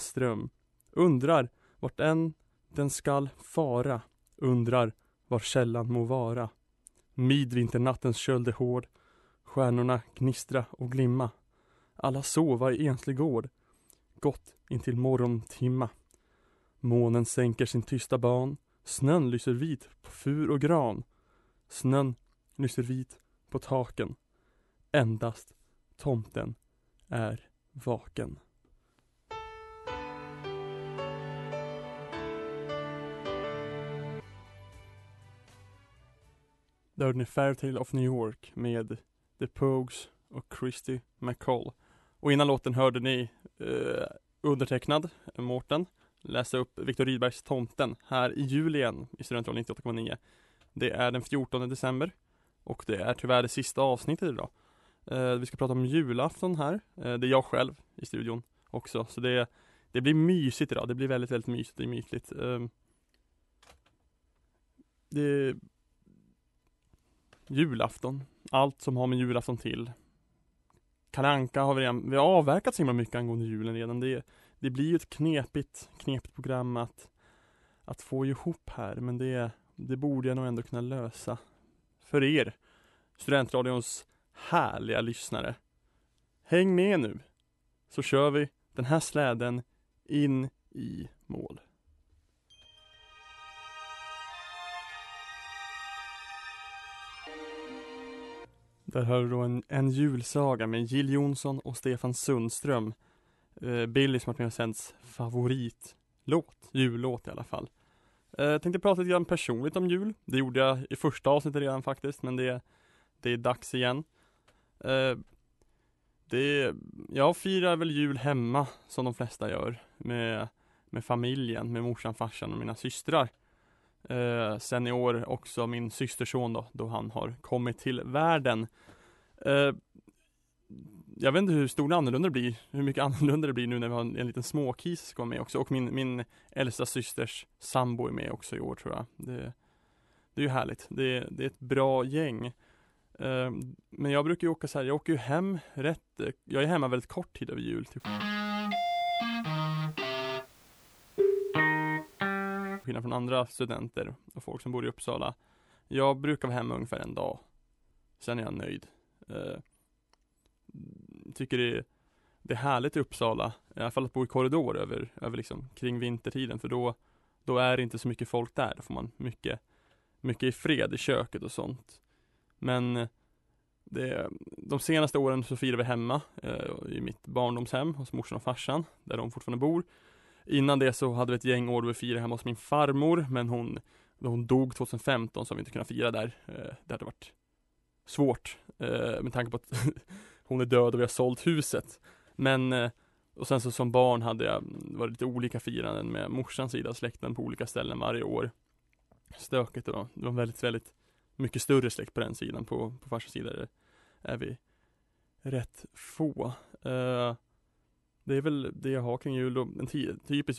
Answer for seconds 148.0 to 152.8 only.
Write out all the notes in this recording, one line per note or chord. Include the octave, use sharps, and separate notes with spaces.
G#2
G#3
F5
A#3
D#3
G4 E5
G4 G#4
D#3 D#4
G3